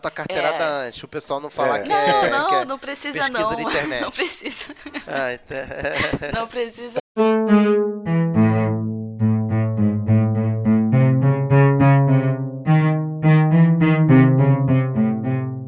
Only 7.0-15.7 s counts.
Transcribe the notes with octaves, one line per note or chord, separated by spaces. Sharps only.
A3
G#3
E3
A2
A2
A2
G#2
A2
A2
A2
C3
C#3
C#3
C#3
C3
D#3
D#3
E3
D#3
C3
C#3
C3
A2
C3